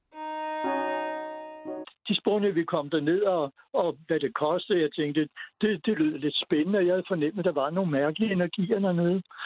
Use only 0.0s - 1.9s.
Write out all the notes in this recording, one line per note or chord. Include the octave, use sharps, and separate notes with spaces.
D#4
C#4 F#4 D#5 G#5
D#4 F#4 C#5